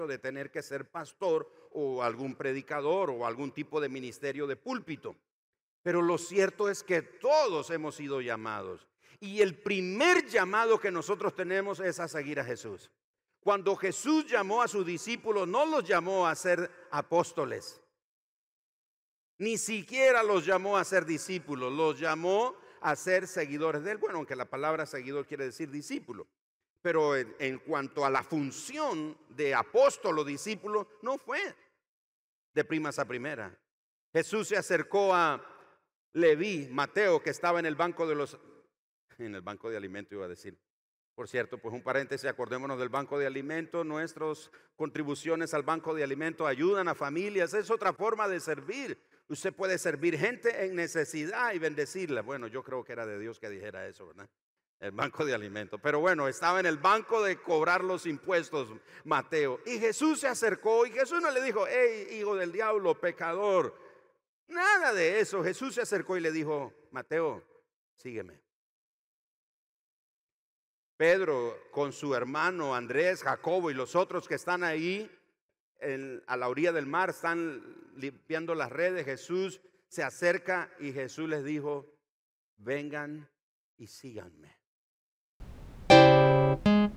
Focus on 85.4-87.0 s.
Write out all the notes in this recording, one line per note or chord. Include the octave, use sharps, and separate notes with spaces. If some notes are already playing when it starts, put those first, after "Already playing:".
C#3 E4 G4 C5 D5 G5
G#3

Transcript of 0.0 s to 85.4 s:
de tener que ser pastor o algún predicador o algún tipo de ministerio de púlpito. Pero lo cierto es que todos hemos sido llamados. Y el primer llamado que nosotros tenemos es a seguir a Jesús. Cuando Jesús llamó a sus discípulos, no los llamó a ser apóstoles. Ni siquiera los llamó a ser discípulos, los llamó a ser seguidores de él. Bueno, aunque la palabra seguidor quiere decir discípulo. Pero en, cuanto a la función de apóstol o discípulo, no fue de primas a primera. Jesús se acercó a Leví, Mateo, que estaba en el banco de los, en el banco de alimentos iba a decir. Por cierto, pues un paréntesis, acordémonos del banco de alimentos, nuestras contribuciones al banco de alimentos ayudan a familias, es otra forma de servir. Usted puede servir gente en necesidad y bendecirla. Bueno, yo creo que era de Dios que dijera eso, ¿verdad? El banco de alimentos. Pero bueno, estaba en el banco de cobrar los impuestos, Mateo. Y Jesús se acercó y Jesús no le dijo, hey, hijo del diablo, pecador. Nada de eso. Jesús se acercó y le dijo, Mateo, sígueme. Pedro con su hermano Andrés, Jacobo y los otros que están ahí a la orilla del mar, están limpiando las redes, Jesús se acerca y Jesús les dijo, vengan y síganme.